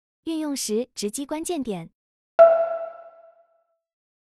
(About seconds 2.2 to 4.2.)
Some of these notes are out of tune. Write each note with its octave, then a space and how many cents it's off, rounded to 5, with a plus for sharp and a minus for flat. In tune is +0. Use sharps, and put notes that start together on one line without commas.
E5 +10